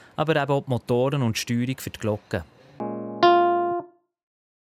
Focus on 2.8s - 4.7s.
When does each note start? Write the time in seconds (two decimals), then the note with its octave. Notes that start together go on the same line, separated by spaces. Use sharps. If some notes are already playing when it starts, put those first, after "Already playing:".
Already playing: A#2 G#3 C#4
3.23 F4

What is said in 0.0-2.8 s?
aber eben auch die Motoren und die Steuerung für die Glocken.